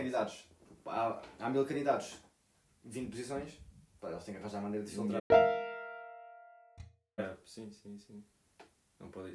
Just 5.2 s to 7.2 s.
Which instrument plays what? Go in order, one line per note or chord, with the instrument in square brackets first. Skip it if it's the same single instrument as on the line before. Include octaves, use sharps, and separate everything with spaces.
[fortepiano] A#4 E5 F5